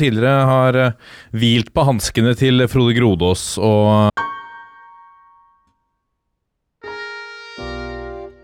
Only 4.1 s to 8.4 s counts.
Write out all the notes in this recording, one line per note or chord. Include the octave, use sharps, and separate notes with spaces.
A#5 C#6 G6
G#4 A#4 A#5
B1 B2 B3 F4 G4 D5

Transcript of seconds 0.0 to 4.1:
tidligere har uh, hvilt på hanskene til Frode Grodås og,